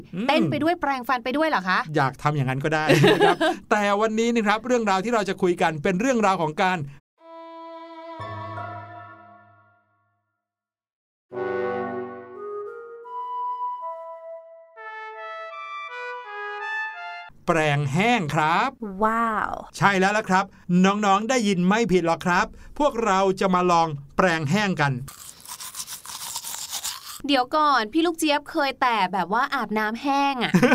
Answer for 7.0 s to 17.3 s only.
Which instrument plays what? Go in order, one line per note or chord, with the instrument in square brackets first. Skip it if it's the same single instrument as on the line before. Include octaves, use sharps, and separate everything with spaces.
[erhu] E4
[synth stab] G#2 A6 [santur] C#6
[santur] E5 F5
[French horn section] G2 B2 [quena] F#4
[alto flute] G#4
A#4
B5
E5
[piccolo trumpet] A4
E5
D6
B4
G#4
A5
F5